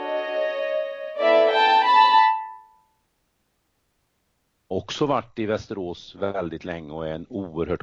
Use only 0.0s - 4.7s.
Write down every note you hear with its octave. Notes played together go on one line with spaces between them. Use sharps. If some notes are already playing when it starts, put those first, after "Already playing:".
Already playing: D4 F#4 A4 C#5 D#5
B3 E4 A4 D5 E5
G5 A5
A5 B5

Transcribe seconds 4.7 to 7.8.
också varit i Västerås väldigt länge och är en oerhört